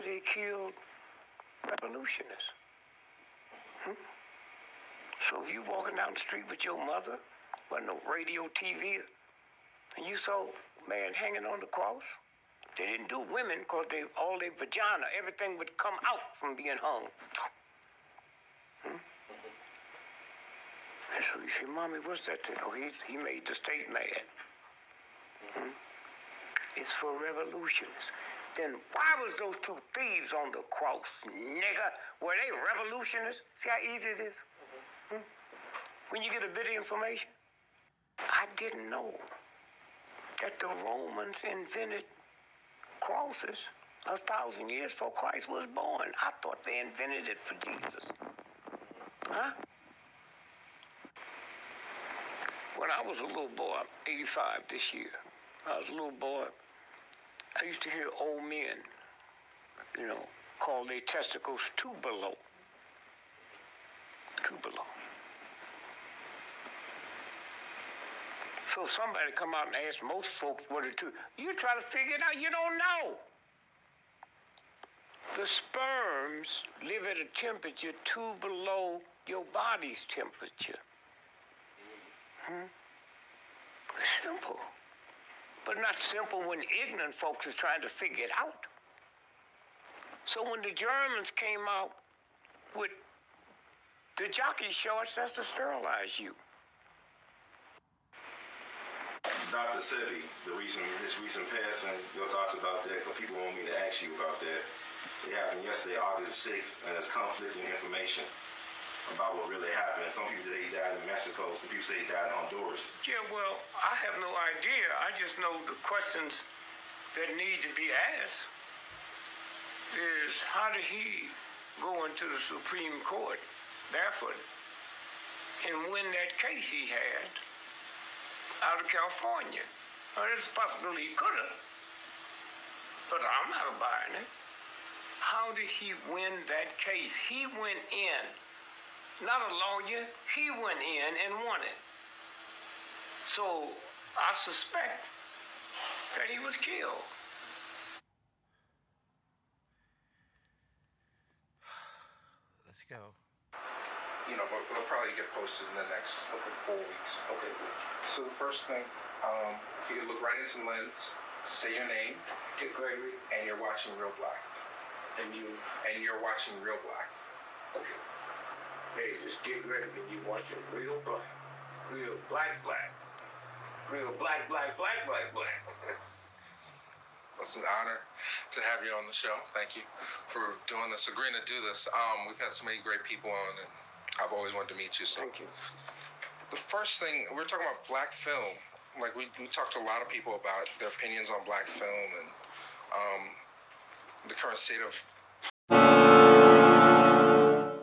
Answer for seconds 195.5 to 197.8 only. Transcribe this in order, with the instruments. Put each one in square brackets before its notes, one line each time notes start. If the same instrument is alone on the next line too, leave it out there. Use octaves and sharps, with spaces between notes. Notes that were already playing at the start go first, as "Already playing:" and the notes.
[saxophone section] A#2 D3 F3 A3 C#4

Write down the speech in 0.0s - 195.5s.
they killed revolutionists. Hmm? So if you're walking down the street with your mother, wasn't no radio, TV, and you saw man hanging on the cross, they didn't do women because they all their vagina, everything would come out from being hung. Hmm? And so you say, Mommy, what's that thing? Oh, he, he made the state mad. Hmm? It's for revolutionists. Then why was those two thieves on the cross, nigga? Were they revolutionists? See how easy it is? Hmm? When you get a bit of information? I didn't know that the Romans invented crosses a thousand years before Christ was born. I thought they invented it for Jesus. Huh? When I was a little boy, I'm 85 this year, I was a little boy, I used to hear old men, you know, call their testicles two below. Two below. So somebody come out and ask most folks what are two. You try to figure it out, you don't know. The sperms live at a temperature two below your body's temperature. Hmm? Simple. But not simple when ignorant folks are trying to figure it out. So when the Germans came out with the jockey shorts, that's to sterilize you. Dr. Sebi, the recent his recent passing, your thoughts about that? Because people want me to ask you about that. It happened yesterday, August 6th, and there's conflicting information about what really happened. Some people say he died in Mexico. Some people say he died in Honduras. Yeah, well, I have no idea. I just know the questions that need to be asked is how did he go into the Supreme Court barefoot and win that case he had out of California? Well, possibility he could have, but I'm not buying it. How did he win that case? He went in not a lawyer. He went in and won it. So I suspect that he was killed. Let's go. You know, but we'll probably get posted in the next hopefully four weeks. Okay. So the first thing, um, if you look right into the lens, say your name, Dick Gregory, and you're watching Real Black. and you, And you're watching Real Black. okay. Hey, it's Dick Gregory, and you watching real black, real black, black, real black, black, black, black, black. It's an honor to have you on the show. Thank you for doing this, agreeing to do this. Um, we've had so many great people on, and I've always wanted to meet you. So Thank you. the first thing we're talking about black film. Like we, we talked to a lot of people about their opinions on black film and um, the current state of